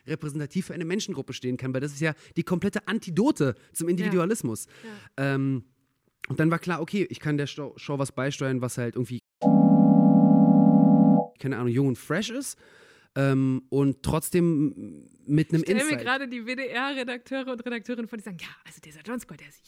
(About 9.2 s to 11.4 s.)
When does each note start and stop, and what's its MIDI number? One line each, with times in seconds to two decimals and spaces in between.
9.43 11.17 52
9.43 11.17 55
9.43 11.17 56
9.43 11.17 58
9.43 11.17 60
9.43 11.17 61